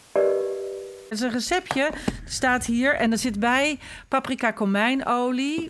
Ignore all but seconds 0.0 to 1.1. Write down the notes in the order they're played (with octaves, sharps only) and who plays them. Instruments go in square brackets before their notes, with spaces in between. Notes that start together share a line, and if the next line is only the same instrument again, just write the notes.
[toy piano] G4 A#4 B4 D5 D#5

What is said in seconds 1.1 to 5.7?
Het is een receptje, staat hier. En er zit bij paprika komijnolie.